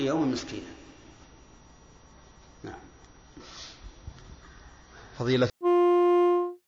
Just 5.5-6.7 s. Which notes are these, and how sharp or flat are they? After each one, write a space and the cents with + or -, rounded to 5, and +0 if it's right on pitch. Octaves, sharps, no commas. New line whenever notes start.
F4 +15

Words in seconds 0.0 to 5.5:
يوم مسكينا. فضيلة